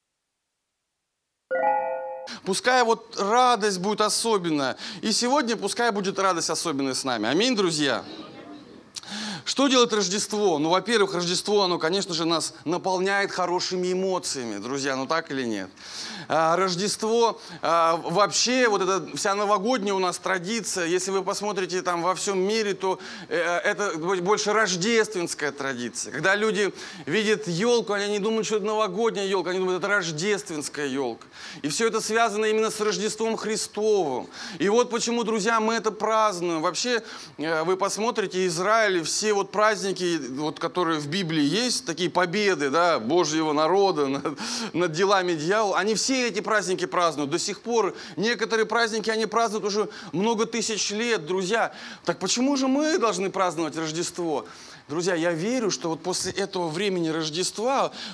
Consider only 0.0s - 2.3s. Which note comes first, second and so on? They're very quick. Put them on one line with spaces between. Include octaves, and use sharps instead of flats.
C5 F5 E5 G#5 A5